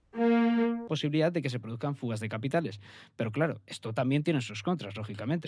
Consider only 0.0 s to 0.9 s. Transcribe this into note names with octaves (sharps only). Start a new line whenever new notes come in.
A#3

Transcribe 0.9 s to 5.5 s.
posibilidad de que se produzcan fugas de capitales. Pero claro, esto también tiene sus contras, lógicamente.